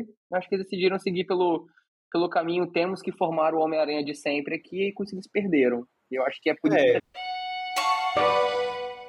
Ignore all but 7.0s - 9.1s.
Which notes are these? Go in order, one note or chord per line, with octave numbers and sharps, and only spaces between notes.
F#5
F5 A5 C#6
B4 D5